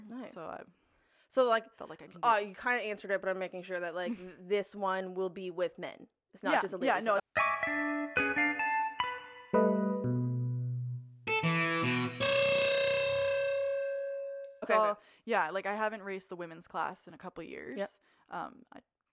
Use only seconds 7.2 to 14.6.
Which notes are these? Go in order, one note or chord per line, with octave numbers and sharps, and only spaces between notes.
D#5 E5 G#5 C#6 D6
D4 E5
C#4 G#4 B4
D4 F5
A5
B4 B5
G3 A3 B4 D#5
B2
A4
E3
B2
C5 C#5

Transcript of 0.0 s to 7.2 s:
Nice. So I So like, felt like I can. Oh, you kind of answered it, but I'm making sure that like this one will be with men. It's not yeah, just a yeah, no, one.